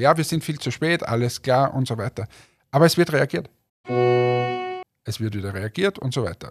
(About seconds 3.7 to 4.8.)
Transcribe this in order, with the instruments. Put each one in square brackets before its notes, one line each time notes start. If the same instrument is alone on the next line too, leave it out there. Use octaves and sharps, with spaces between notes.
[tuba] B2 [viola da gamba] F#4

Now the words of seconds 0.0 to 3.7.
Ja, wir sind viel zu spät, alles klar und so weiter. Aber es wird reagiert.